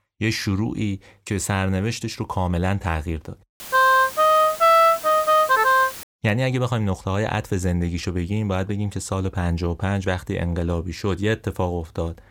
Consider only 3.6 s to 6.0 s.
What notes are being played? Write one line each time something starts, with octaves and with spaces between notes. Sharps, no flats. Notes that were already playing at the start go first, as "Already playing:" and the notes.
C5
D#5
E5
D#5
D#5
C5
A4
C5